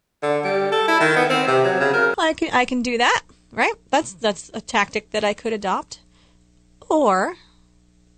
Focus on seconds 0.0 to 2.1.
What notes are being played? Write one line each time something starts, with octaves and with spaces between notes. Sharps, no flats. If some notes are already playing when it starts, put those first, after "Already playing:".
D3
G3
A4
E4
D#3
B3
C4
C3
F#3
C#3
A#4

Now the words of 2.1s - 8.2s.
I can, I can do that, right? That's, that's a tactic that I could adopt. Or